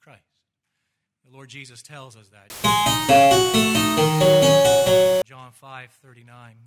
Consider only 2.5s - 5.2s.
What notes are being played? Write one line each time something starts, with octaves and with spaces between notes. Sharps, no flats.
G#3
D#4
C#3
F#4
A3
D#4
D#3
F#3
C#4
F#4
F#3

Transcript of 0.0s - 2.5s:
Christ. The Lord Jesus tells us that.